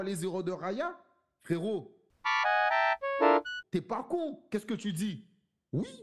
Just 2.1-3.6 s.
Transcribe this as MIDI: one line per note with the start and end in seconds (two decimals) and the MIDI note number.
2.25 2.43 81
2.25 2.43 83
2.25 2.43 85
2.25 2.43 86
2.25 2.43 89
2.44 2.68 75
2.44 2.68 78
2.44 2.68 80
2.70 2.93 76
2.70 2.93 79
2.70 2.93 81
2.70 2.93 82
3.03 3.21 73
3.21 3.37 62
3.21 3.37 64
3.21 3.37 65
3.21 3.37 69
3.21 3.37 70
3.45 3.59 90